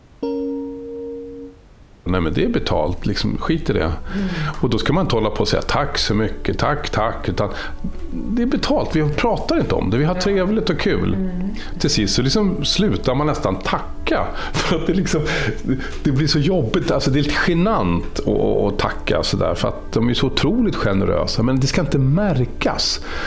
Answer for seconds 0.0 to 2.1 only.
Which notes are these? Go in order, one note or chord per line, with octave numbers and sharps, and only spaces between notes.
C#4 A#4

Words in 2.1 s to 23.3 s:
Nej men det är betalt, liksom, skit i det. Mm. Och då ska man inte hålla på och säga tack så mycket, tack, tack. Utan det är betalt, vi pratar inte om det, vi har trevligt och kul. Mm. Till sist så liksom slutar man nästan tacka. För att det, liksom, det blir så jobbigt, alltså det är lite genant att, tacka sådär. För att de är så otroligt generösa, men det ska inte märkas.